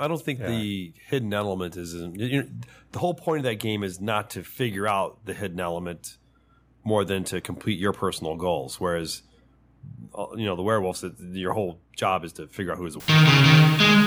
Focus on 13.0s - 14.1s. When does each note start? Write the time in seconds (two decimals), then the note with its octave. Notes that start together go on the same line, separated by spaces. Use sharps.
13.09 D#3
13.27 C#3
13.45 D#3
13.80 G#3